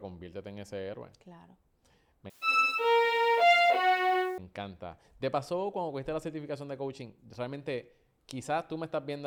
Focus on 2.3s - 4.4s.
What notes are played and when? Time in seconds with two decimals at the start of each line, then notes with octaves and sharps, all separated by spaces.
2.45 E6
2.82 A#4
3.43 F5
3.76 F#4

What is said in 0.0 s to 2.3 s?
conviértete en ese héroe. Claro. Me